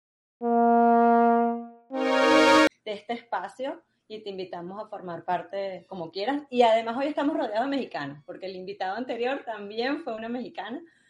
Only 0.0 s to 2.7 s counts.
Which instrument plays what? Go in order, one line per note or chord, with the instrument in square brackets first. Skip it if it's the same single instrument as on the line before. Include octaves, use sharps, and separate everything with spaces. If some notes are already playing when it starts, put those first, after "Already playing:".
[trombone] A#3
[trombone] C4 [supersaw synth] D#4 A#4 C#5